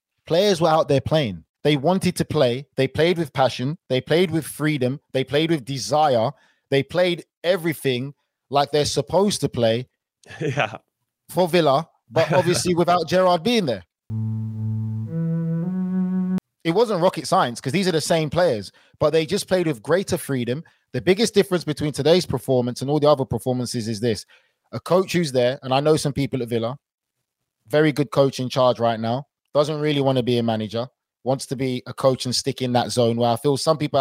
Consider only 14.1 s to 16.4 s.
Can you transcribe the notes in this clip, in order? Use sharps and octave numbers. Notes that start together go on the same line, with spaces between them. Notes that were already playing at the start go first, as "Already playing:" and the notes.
Already playing: A2
A2
E3
F#3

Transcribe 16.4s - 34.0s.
It wasn't rocket science because these are the same players, but they just played with greater freedom. The biggest difference between today's performance and all the other performances is this a coach who's there, and I know some people at Villa, very good coach in charge right now, doesn't really want to be a manager, wants to be a coach and stick in that zone where I feel some people